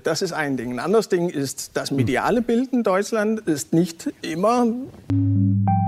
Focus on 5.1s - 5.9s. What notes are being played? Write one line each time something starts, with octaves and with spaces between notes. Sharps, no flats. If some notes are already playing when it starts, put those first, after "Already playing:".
Already playing: G#2 C#4
G3
F3 G5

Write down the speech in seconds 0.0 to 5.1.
Das ist ein Ding. Ein anderes Ding ist, das mhm. mediale Bild in Deutschland ist nicht immer